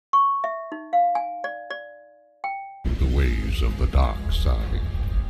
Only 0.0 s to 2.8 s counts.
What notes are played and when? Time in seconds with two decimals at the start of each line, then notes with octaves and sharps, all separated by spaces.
0.13 C#6
0.44 E5
0.72 D#4
0.93 F5
1.15 G#5
1.44 D5
1.71 D5
2.44 G5